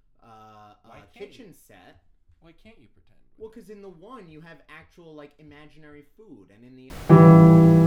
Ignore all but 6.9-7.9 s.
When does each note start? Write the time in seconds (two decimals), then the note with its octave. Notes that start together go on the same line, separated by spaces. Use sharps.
7.09 E3 G3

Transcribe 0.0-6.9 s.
uh, uh, kitchen you? set. Why can't you pretend? with Well, because in the one you have actual like imaginary food, and in the